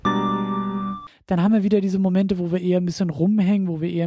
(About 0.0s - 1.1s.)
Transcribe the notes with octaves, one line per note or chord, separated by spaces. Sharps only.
B2 G3 G#3 D4 G4 A#5 D6 A6